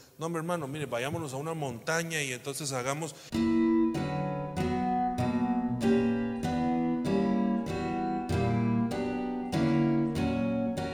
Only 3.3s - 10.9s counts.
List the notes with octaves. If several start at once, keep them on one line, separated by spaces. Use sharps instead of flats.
A#3 E4 B4
D3 F#3 C#4 F#4 B4
F#3 B3 F#4
B2 F#3 A#3
A#2 A#3 C#4 G4 B4
E3 B3 D4
G3 A#3 C#4 E4
E3 G3 B3 F#4
A#2 G3 A#3 E4
F#3 B3 D4 G4
D3 A#3 C#4 E4 A#4
A#2 F#3 C#4 F#4
F#3 C#4 F#4 A#4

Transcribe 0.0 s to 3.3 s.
No, mi hermano, mire, vayámonos a una montaña y entonces hagamos,